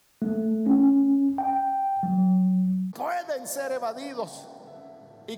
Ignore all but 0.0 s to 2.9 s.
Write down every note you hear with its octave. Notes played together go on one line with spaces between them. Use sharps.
A3
C#4
G5
F#3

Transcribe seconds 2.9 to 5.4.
pueden ser evadidos y